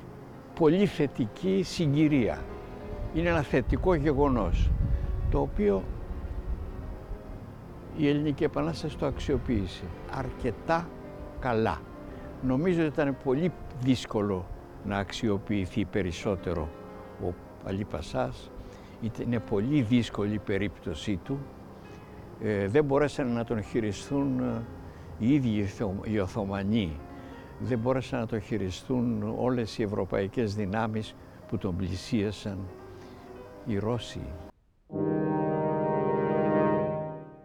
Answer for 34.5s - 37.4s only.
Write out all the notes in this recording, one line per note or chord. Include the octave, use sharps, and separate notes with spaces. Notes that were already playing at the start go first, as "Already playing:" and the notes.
C#2 G2 D#3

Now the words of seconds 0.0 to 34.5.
πολύ θετική συγκυρία. Είναι ένα θετικό γεγονός, το οποίο η Ελληνική Επανάσταση το αξιοποίησε αρκετά καλά. Νομίζω ότι ήταν πολύ δύσκολο να αξιοποιηθεί περισσότερο ο Αλή Πασάς. Είναι πολύ δύσκολη η περίπτωσή του. Ε, δεν μπορέσαν να τον χειριστούν ε, οι ίδιοι οι Οθωμανοί. Δεν μπορέσαν να τον χειριστούν όλες οι ευρωπαϊκές δυνάμεις που τον πλησίασαν. Οι Ρώσοι,